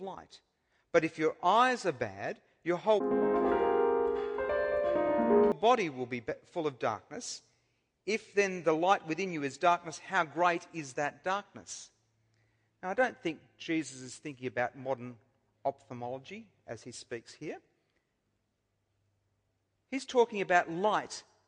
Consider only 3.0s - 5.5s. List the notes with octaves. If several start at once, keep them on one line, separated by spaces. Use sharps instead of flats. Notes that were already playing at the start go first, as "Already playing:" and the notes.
Already playing: G#3 C4 F4
C4
D#4
F4
G#4
G4
A#4
G#4
C5
D5
D5
F4
D#4
D4
A#3
G#3